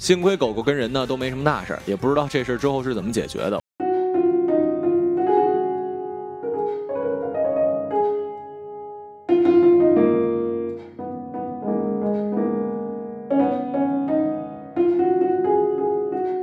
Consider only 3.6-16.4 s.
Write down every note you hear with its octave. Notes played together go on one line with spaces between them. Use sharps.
F#4
F4
D#4
F4
F#4
G#4
F#4
A#4
G#4
C#5
B4
A#4
B4
F5
D#5
C#5
D#5
G#4
F4
F4
F4
D#4
A#3
B3
B3
G#3
A#3
G#3
B3
A#3
C#4
B3
C#4
D#4
F4
F#4
F#4
G#4
G#4
F#4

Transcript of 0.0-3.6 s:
幸亏狗狗跟人呢都没什么大事儿，也不知道这事儿之后是怎么解决的。